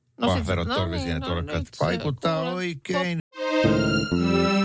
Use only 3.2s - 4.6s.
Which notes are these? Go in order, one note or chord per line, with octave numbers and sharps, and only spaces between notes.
D#4 C5
C#2 A2 D#3 F6
F2 G3 E6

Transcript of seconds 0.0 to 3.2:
no pahverot, no torvisienet, niin, se Vaikuttaa oikein